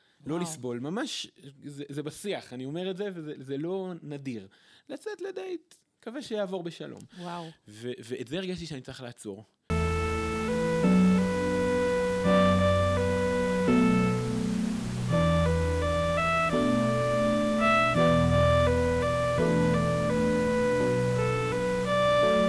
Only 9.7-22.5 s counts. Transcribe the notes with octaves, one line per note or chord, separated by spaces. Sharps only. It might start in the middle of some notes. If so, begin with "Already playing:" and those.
Already playing: E2 E3 A3 E4 A4
B4
F#2 F#3 B3 D4 A4
B4
F#2 F#3 B3 D5
D5
B4
B2 F#3 A3 A4
E2 E3 D4 D5
B4
D5
E5
B2 A3 D4 D5
E5
E2 B2 B3 D5
D5
B4
D5
E2 B2 A3 D4 B4
D5
B4
B2 F#3 D4
A4
B4
D5
F#3 A3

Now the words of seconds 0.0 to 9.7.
לא לסבול, ממש, זה, זה בשיח, אני אומר את זה, וזה לא נדיר. לצאת לדייט, מקווה שיעבור בשלום. וואו. ו, ואת זה הרגשתי שאני צריך לעצור.